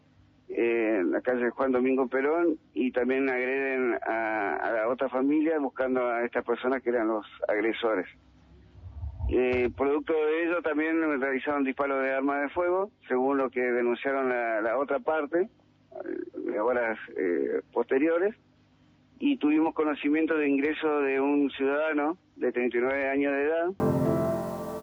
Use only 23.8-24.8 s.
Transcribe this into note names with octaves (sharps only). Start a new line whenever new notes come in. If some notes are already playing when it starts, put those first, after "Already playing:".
Already playing: G1 F2 C3 F3 A3
E4